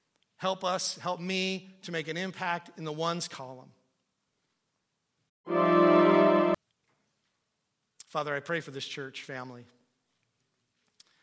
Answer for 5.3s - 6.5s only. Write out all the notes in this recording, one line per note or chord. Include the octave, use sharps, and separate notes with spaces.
F3 G3 D#4 D5 E5 C6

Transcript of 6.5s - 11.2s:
Father, I pray for this church family.